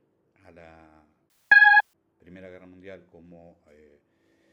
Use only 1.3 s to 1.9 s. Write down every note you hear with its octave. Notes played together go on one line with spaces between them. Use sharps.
G#5